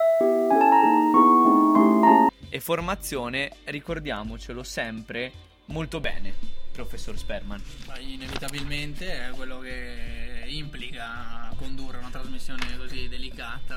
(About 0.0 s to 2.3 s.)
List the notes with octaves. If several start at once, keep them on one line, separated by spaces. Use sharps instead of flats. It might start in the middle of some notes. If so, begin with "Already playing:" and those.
Already playing: E5
B3 E4 G4
C#4 E4 A4 G#5
A5
A#5
A#3 D#4 G#4
B3 E4 G#4 C#6
A3 C4 D#4 G#4
A3 C#4 E4 G4 C6
A#5
A#3 C#4 F4 G#4 A5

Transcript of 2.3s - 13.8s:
e formazione, ricordiamocelo sempre molto bene, professor Sperman. Ma inevitabilmente è quello che implica condurre una trasmissione così delicata.